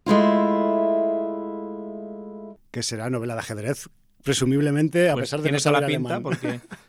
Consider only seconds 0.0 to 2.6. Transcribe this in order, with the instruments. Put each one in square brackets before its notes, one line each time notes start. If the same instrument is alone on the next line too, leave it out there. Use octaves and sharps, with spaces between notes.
[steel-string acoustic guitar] G#3 A3 E4 F4